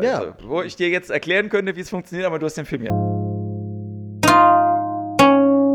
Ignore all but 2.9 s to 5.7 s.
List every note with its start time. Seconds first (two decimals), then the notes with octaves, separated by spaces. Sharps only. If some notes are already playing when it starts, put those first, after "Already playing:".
Already playing: G#2 F3
4.23 D#4 F4
5.19 C#4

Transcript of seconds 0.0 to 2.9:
Ja. Wo ich dir jetzt erklären könnte, wie es funktioniert, aber du hast den Film ja